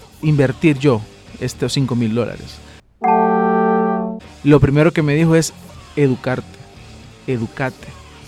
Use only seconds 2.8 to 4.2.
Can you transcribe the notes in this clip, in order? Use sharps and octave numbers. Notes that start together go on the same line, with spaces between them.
F#3 A3 G4 F#5 A5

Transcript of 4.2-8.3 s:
Lo primero que me dijo es educarte, educate.